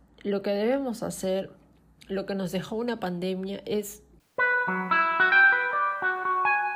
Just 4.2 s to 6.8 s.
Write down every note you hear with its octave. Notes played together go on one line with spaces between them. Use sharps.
B4
F#3
E4
F#4
G5
B4
D5
F#4
F#4
G#5